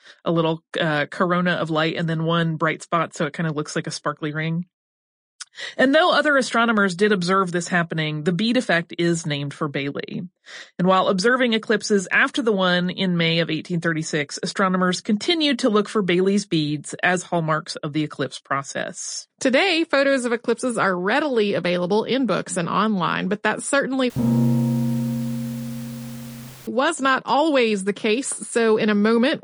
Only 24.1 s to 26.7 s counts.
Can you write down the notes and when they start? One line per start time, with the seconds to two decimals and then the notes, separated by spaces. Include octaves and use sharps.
24.16 C3 A#3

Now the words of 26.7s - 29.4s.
was not always the case. So in a moment,